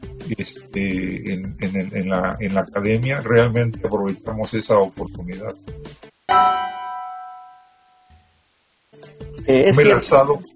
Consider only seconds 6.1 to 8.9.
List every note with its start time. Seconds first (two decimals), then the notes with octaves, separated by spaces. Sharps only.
6.29 F#5 G5 B5 E6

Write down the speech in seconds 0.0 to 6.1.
este, en, en, la, en la academia, realmente aprovechamos esa oportunidad.